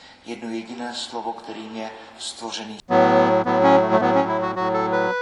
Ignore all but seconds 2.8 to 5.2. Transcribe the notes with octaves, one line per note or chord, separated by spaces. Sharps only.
A2 F#3 B3
A2 F#3 B3
C#4
A3
A3
A2 F#3 B3
C#4
E4
F#4
A2 F#3 F#4
A4
B4